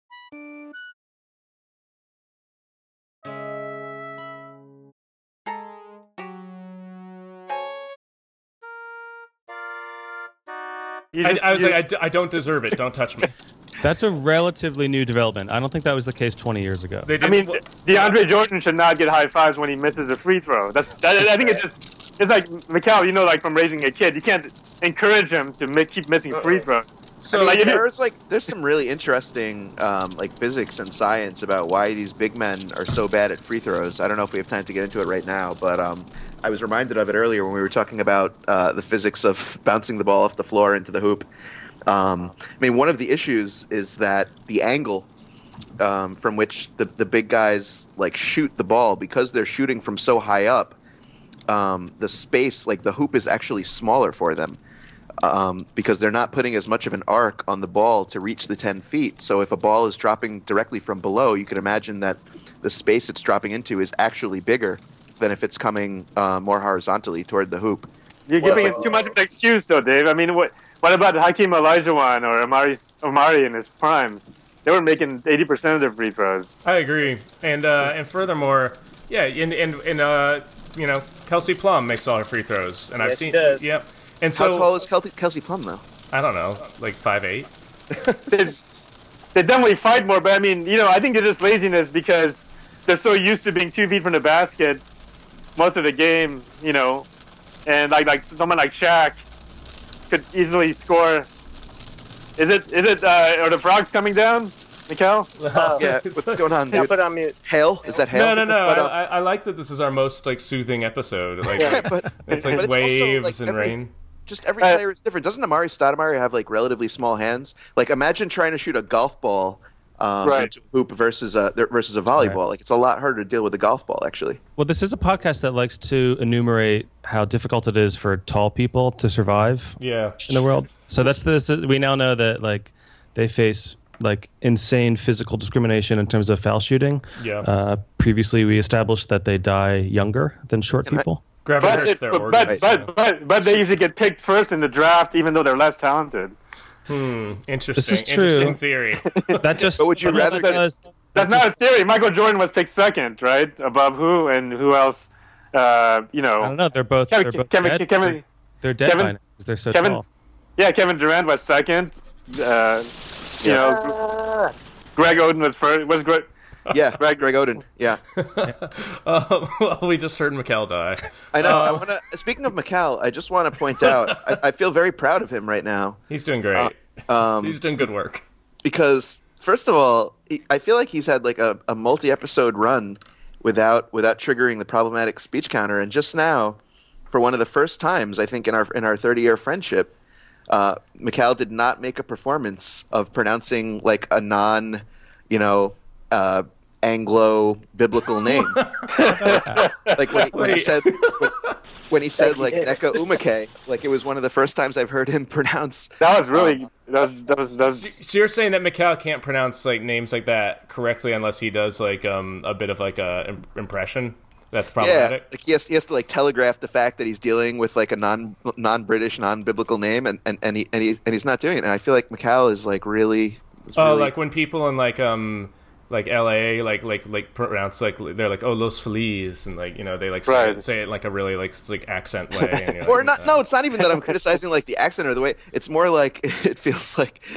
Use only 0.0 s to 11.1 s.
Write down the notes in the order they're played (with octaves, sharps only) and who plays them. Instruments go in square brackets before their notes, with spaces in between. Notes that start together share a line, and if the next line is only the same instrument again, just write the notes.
[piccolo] B5
[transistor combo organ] D4 [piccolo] D7
[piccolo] F#6
[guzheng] C#3 G#3 [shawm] E5
[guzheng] B5
[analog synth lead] G#3 [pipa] G#4 A4 A#5
[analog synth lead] F#3 [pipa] F#4 G4
[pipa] C4 A4 G#5 [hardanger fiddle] C#5
[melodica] A#4
F4 A#4 D5 F5
D#4 F#4 D5 D#5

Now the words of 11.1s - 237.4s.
You I, just- I was you- like, I, d- I don't deserve it. Don't touch me." That's a relatively new development. I don't think that was the case 20 years ago. They I mean, DeAndre Jordan should not get high fives when he misses a free throw. That's that, I think it's just it's like Mikal, you know, like from raising a kid, you can't encourage him to make, keep missing free throws. so I mean, like, there's like there's some really interesting um, like physics and science about why these big men are so bad at free throws. I don't know if we have time to get into it right now, but um, I was reminded of it earlier when we were talking about uh, the physics of bouncing the ball off the floor into the hoop. Um, I mean, one of the issues is that the angle um, from which the the big guys like shoot the ball because they're shooting from so high up. Um, the space, like the hoop, is actually smaller for them um, because they're not putting as much of an arc on the ball to reach the 10 feet. So if a ball is dropping directly from below, you can imagine that the space it's dropping into is actually bigger than if it's coming uh, more horizontally toward the hoop. You're giving him like- too much of an excuse, though, Dave. I mean, what what about Hakeem Olajuwon or Amar'e Amar'e in his prime? They were making 80% of their free throws. I agree. And uh, and furthermore, yeah, and and, and uh, you know, Kelsey Plum makes all her free throws, and I've seen. he does. Yep. And How so tall is Kelsey, Kelsey Plum, though? I don't know, like five eight. They, they definitely fight more, but I mean, you know, I think it's just laziness because they're so used to being two feet from the basket most of the game, you know, and like like someone like Shaq could easily score. Is it is it uh, are the frogs coming down, Mikhail? Yeah, what's going on, I'll dude? put it on mute. Hail? Is that hail? No, no, no. But, I, uh, I, I like that this is our most like soothing episode. Like but, it's but like also, waves like, and every- rain. Just every Uh, player is different. Doesn't Amar'e Stoudemire have like relatively small hands? Like imagine trying to shoot a golf ball um, Right. into a hoop versus a versus a volleyball. Like it's a lot harder to deal with a golf ball actually. Well, this is a podcast that likes to enumerate how difficult it is for tall people to survive Yeah. in the world. So that's this. We now know that like they face like insane physical discrimination in terms of foul shooting. Yeah. Uh, previously, we established that they die younger than short I- people. Gravity But, it, their but, organs. but, but, but, but they usually get picked first in the draft, even though they're less talented. Hmm, interesting. This is true. Interesting theory. That just. But would you but rather that get- does- That's not a theory. Michael Jordan was picked second, right? Above who and who else? Uh, you know, I don't know. They're both. Kevin- they're both Kevin- dead. Kevin- they're dead Kevin- by they're so Kevin- tall. Yeah, Kevin Durant was second. Uh, you know, Greg Oden was first. Was Greg? Yeah, Greg, Greg Oden. Yeah, Uh, well, we just heard Mikal die. I know. I Uh, want to. Speaking of Macau, I just want to point out. I, I feel very proud of him right now He's doing great. um, He's doing good work. because, first of all, he, I feel like he's had like a, a multi-episode run without without triggering the problematic speech counter, and just now, for one of the first times, I think in our in our 30-year friendship, uh, did not make a performance of pronouncing like a non, you know, uh, Anglo biblical name. like when he, when he said when, when he said like Yeah. Neka Umake, like it was one of the first times I've heard him pronounce. That was really. That was. That was. That was So you're saying that Mikal can't pronounce like names like that correctly unless he does like um a bit of like a impression. That's Yeah, problematic. like he has, he has to like telegraph the fact that he's dealing with like a non non British non biblical name, and, and, and he and he and he's not doing it. And I feel like Macau is like really. is Oh, really- like when people in like um like L.A. like like like pronounce like they're like oh Los Feliz and like you know they like say, Right. it, say it in, like a really like like accent way. And you're or like, not. No, it's not even that I'm criticizing like the accent or the way. It's more like it feels like